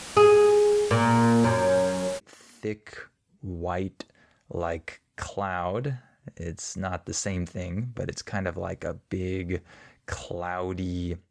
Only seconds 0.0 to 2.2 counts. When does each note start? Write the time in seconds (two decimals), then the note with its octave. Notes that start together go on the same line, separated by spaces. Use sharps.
0.17 G#4
0.91 A#2
1.44 F#2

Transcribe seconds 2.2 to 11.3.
thick white, like cloud. It's not the same thing, but it's kind of like a big cloudy